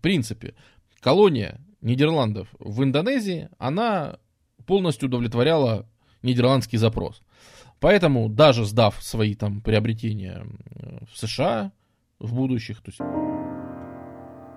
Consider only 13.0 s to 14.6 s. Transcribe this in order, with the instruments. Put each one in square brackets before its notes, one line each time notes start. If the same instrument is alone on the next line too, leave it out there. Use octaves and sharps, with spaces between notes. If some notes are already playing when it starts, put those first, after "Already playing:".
Already playing: [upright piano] F2 C3 F3 A#3 F4 [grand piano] D4
[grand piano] D#4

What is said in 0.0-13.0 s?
принципе, колония Нидерландов в Индонезии, она полностью удовлетворяла нидерландский запрос. Поэтому, даже сдав свои там приобретения в США, в будущих, то есть